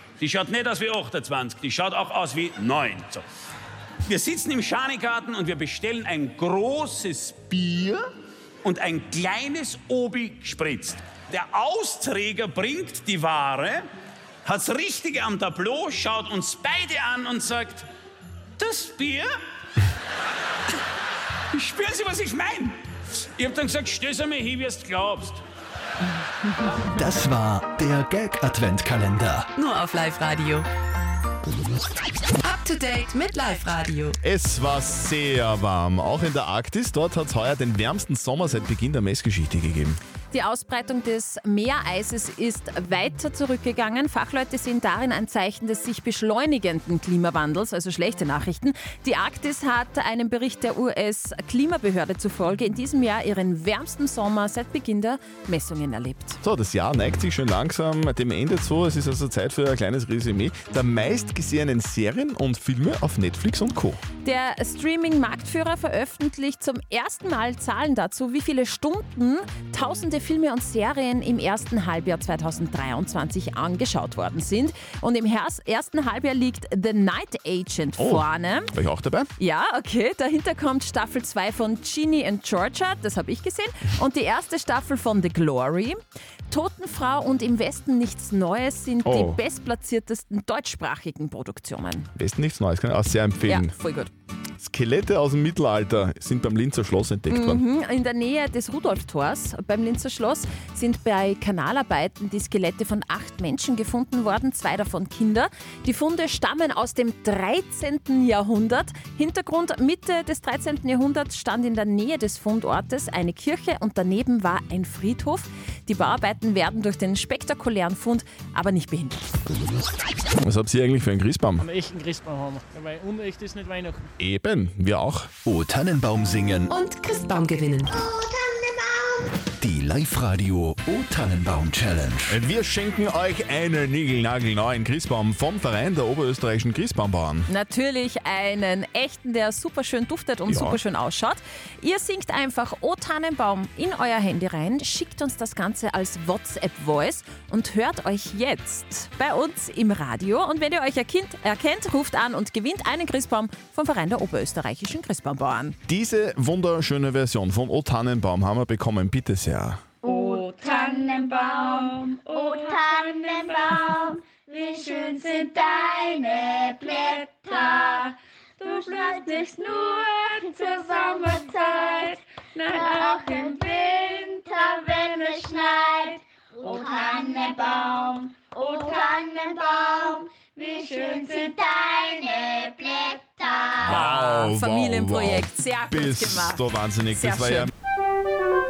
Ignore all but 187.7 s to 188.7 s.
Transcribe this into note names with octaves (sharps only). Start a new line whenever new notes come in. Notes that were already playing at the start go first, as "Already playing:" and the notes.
G5
G4
D5
F#4
C5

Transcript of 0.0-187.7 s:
Die schaut nicht aus wie 28, die schaut auch aus wie neun. So. Wir sitzen im Schanigarten und wir bestellen ein großes Bier und ein kleines Obi gespritzt. Der Austräger bringt die Ware, hat's Richtige am Tableau, schaut uns beide an und sagt, das Bier? Spüren Sie, was ich meine? Ich hab dann gesagt, stöß einmal hin, wie du glaubst. Das war der Gag Adventkalender. Nur auf Live-Radio. Up to date mit Live-Radio. Es war sehr warm, auch in der Arktis. Dort hat es heuer den wärmsten Sommer seit Beginn der Messgeschichte gegeben. Die Ausbreitung des Meereises ist weiter zurückgegangen. Fachleute sehen darin ein Zeichen des sich beschleunigenden Klimawandels, also schlechte Nachrichten. Die Arktis hat einem Bericht der US-Klimabehörde zufolge in diesem Jahr ihren wärmsten Sommer seit Beginn der Messungen erlebt. So, das Jahr neigt sich schon langsam dem Ende zu. Es ist also Zeit für ein kleines Resümee der meistgesehenen Serien und Filme auf Netflix und Co. Der Streaming-Marktführer veröffentlicht zum ersten Mal Zahlen dazu, wie viele Stunden tausende Filme und Serien im ersten Halbjahr 2023 angeschaut worden sind. Und im ersten Halbjahr liegt The Night Agent Oh, vorne. War ich auch dabei? Ja, okay. Dahinter kommt Staffel 2 von Ginny and Georgia, das habe ich gesehen. Und die erste Staffel von The Glory. Totenfrau und Im Westen nichts Neues sind Oh. die bestplatziertesten deutschsprachigen Produktionen. Besten nichts Neues, kann ich auch sehr empfehlen. Ja, voll gut. Skelette aus dem Mittelalter sind beim Linzer Schloss entdeckt worden. Mhm. In der Nähe des Rudolftors beim Linzer Schloss sind bei Kanalarbeiten die Skelette von acht Menschen gefunden worden, zwei davon Kinder. Die Funde stammen aus dem 13. Jahrhundert. Hintergrund Mitte des 13. Jahrhunderts stand in der Nähe des Fundortes eine Kirche und daneben war ein Friedhof. Die Bauarbeiten werden durch den spektakulären Fund aber nicht behindert. Was habt ihr eigentlich für einen Christbaum? Einen echten Christbaum haben wir. Weil unecht ist nicht Weihnachten. Eben, wir auch. O Tannenbaum singen. Und Christbaum gewinnen. Die Live-Radio O Tannenbaum Challenge. Wir schenken euch einen niegelnagelneuen Christbaum vom Verein der oberösterreichischen Christbaumbauern. Natürlich einen echten, der super schön duftet und Ja. super schön ausschaut. Ihr singt einfach O Tannenbaum in euer Handy rein, schickt uns das Ganze als WhatsApp-Voice und hört euch jetzt bei uns im Radio. Und wenn ihr euch erkennt, erkennt, ruft an und gewinnt einen Christbaum vom Verein der oberösterreichischen Christbaumbauern. Diese wunderschöne Version vom O Tannenbaum haben wir bekommen, bitte sehr. O Tannenbaum, o Tannenbaum, wie schön sind deine Blätter. Du schneidest nicht nur zur Sommerzeit, nein auch im Winter, wenn es schneit. O Tannenbaum, o Tannenbaum, wie schön sind deine Blätter. Wow, Familienprojekt, wow, sehr gut Bist gemacht. du wahnsinnig. Sehr das war ja schön.